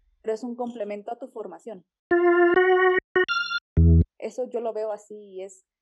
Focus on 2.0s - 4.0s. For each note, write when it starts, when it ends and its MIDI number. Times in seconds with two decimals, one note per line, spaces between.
2.11 2.54 65
2.56 2.98 66
3.16 3.23 66
3.29 3.58 89
3.77 4.02 40